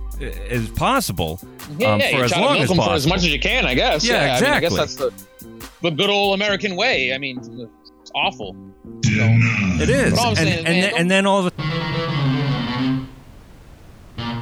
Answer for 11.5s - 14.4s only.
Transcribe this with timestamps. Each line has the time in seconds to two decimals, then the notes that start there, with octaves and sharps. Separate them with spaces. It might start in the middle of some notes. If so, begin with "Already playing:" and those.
11.59 D#3
11.70 E3
11.80 D#3
11.92 E3
12.08 D#3
12.16 C#3
12.25 C3
12.32 D3
12.40 C#3
12.48 B2
12.56 A#2
12.67 B2
12.78 C3
14.18 A#2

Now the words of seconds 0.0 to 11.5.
as possible Yeah, um, yeah, for as long as them for as much as you can, I guess. Yeah, I, mean, I guess that's the the good old American way. I mean, it's awful. It is, But all and, saying is, and, man, then, and then all of a